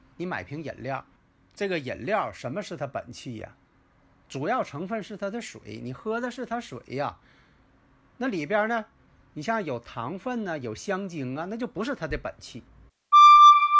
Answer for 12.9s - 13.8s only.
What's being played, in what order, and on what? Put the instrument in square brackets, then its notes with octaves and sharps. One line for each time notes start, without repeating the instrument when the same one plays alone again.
[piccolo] D6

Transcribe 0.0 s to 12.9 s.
你买瓶饮料，这个饮料什么是它本气呀？主要成分是它的水，你喝的是它水呀。那里边呢，你像有糖分呢，有香精啊，那就不是它的本气。